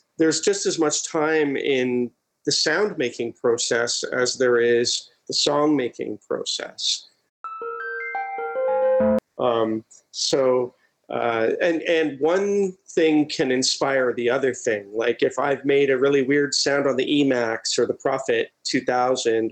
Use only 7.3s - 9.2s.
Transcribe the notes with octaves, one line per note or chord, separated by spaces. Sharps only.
E6
A#4
G6
C7
G5
A#4
C5
G#5
C5
A3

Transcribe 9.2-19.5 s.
Um, so uh, and and one thing can inspire the other thing. Like if I've made a really weird sound on the Emax or the Prophet 2000